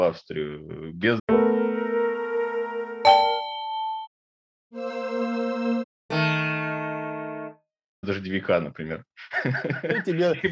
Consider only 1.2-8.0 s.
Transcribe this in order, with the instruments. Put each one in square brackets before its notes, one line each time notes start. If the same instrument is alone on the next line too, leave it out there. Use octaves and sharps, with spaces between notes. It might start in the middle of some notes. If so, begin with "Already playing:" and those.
[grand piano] A3 B3 [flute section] A#4
[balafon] D5 G5 [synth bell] A5 G7
[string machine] A#3 C5 E6
[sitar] D#3 A3